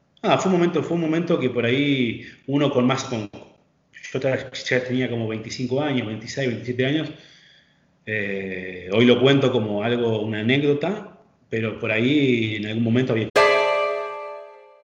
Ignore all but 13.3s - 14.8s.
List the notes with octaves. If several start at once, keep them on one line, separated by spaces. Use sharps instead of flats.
G#4 C5 D5 E5 A5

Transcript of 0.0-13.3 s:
Ah, fue un momento, fue un momento que por ahí uno con más, con, yo ya tenía como 25 años, 26, 27 años, eh, hoy lo cuento como algo, una anécdota, pero por ahí en algún momento había